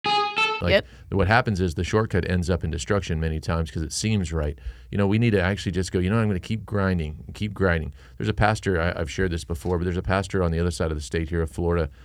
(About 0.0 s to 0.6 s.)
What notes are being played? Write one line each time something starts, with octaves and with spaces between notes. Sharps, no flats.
G#4
A4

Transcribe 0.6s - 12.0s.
Like, Yep. what happens is the shortcut ends up in destruction many times because it seems right. You know, we need to actually just go, you know, I'm going to keep grinding, keep grinding. There's a pastor, I, I've shared this before, but there's a pastor on the other side of the state here of Florida.